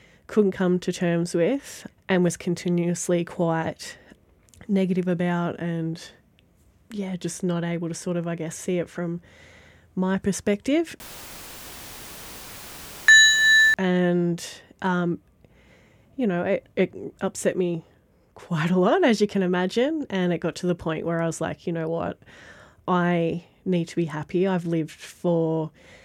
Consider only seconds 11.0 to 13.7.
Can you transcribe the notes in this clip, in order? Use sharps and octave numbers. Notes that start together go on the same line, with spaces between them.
A6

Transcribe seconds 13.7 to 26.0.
And, um, you know, it, it upset me quite a lot, as you can imagine. And it got to the point where I was like, you know what? I need to be happy. I've lived for,